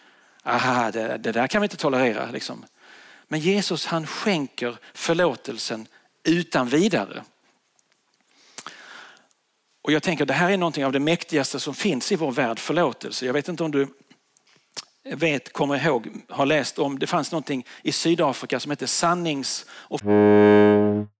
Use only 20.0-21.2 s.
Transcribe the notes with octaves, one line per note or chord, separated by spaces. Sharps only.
G#2